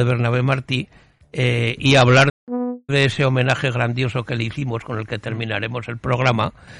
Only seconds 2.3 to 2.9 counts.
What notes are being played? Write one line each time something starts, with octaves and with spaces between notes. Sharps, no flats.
B3